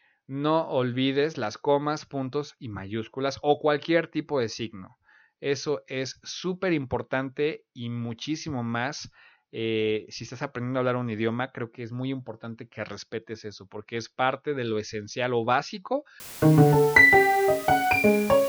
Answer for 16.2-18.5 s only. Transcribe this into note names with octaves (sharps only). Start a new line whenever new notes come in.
D#3
D3
A4
B6
G4
D#5
F#5
D7
G#3
C#5